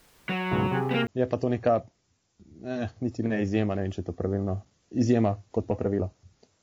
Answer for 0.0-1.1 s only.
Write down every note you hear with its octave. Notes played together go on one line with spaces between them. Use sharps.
F#3
C#2 G#2 B2
C3 G4 G#4
A#3 B3